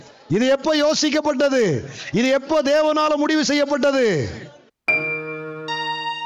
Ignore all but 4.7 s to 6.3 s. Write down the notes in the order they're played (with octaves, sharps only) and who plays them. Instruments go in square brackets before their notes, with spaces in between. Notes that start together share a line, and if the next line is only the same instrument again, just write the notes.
[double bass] D#3 [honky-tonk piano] D7
[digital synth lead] A#5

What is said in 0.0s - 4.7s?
இது எப்போ யோசிக்கப்பட்டது? இது எப்போ தேவனால முடிவு செய்யப்பட்டது?